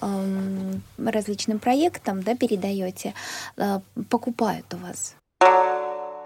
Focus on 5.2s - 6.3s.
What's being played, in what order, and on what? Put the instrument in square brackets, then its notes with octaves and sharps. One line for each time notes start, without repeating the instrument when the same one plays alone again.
[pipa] D3 F#3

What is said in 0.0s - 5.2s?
э, различным проектам да, передаете, э, покупают у вас